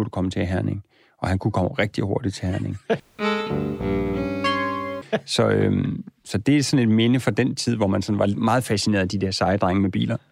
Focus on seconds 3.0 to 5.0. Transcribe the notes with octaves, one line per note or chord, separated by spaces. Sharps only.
G#3 A4
D2 G2
A#1 G2
C#4
C#5 C6